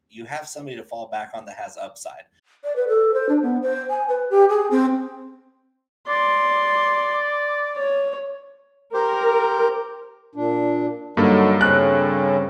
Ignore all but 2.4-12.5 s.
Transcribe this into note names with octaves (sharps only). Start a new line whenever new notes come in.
D5
B4
A4
C5
D4
B3
C5
G#5
B4
G4
G#4
C4
D5 C6
C#5
G4 A#4 C5
A#2 D4
G2 D3 F#3 A#3 D#4 A4
C#3 C4 C#4 F#6